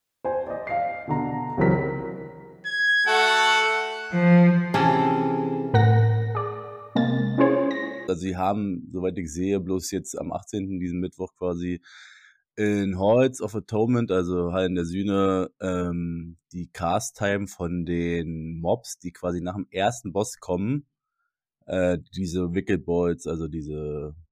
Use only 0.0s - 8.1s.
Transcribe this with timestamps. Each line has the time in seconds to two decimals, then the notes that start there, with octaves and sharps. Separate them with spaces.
0.25 C5 G#5
0.47 D5 D#5
0.67 F5 C7
1.07 B2 D3 A#5
1.57 C#2 E3 F#3 C4 A#4 B6
2.66 G#6
3.07 A3 F#4 A4 F#5
4.13 F3
4.74 C3 E3 C#4 G#4 A4
5.73 A2 A#4 F#5 A#6
6.35 G#4 D5
6.95 C3 G#3 A#3 A6
7.38 C#4 E4 F4 G#4 C5 C#5
7.71 A#6